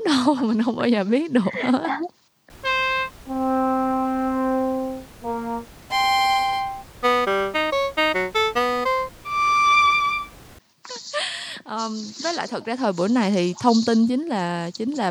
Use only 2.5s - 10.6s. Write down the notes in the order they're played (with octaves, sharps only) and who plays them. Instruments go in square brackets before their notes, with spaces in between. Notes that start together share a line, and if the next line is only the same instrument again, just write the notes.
[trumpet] C5
[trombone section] C4
A#3
[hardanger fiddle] G5 C6
[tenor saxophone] B3
G3
D#4
C#5
D#4
F#3
A4
B3
C5
[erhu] D6